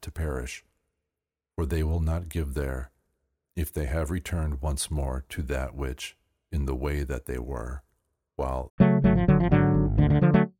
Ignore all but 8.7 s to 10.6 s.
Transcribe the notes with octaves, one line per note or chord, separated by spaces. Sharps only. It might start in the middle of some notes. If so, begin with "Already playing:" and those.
C#3 F#3 A3
G#1 F#3 A3
F3
G#1 D3 F#3
F3
G#2 D3 F#3
G#1
D2 D3
D3
D3 F3
F#3 A3